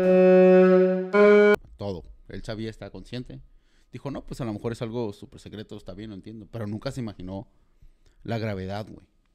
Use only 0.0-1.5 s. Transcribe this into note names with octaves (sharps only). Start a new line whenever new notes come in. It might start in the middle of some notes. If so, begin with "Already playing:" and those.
Already playing: F#3
G#3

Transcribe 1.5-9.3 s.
todo. Él sabía, estaba consciente. Dijo, no, pues a lo mejor es algo súper secreto, está bien, lo entiendo. Pero nunca se imaginó la gravedad, güey.